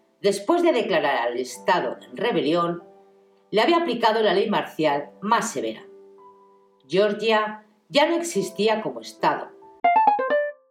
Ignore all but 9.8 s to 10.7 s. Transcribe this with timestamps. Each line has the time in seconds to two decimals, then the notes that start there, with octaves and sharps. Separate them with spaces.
9.84 F5
9.96 A5
10.07 G#5
10.19 C5
10.30 D5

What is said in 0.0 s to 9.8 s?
después de declarar al Estado en rebelión, le había aplicado la ley marcial más severa. Georgia ya no existía como Estado,